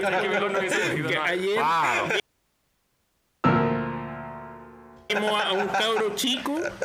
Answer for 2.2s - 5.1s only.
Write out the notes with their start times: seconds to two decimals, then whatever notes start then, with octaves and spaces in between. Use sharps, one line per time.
3.44 D2 A#2 F3 A#4 E6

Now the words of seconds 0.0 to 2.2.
que mejor no hubiese elegido Que nada. ayer Wow.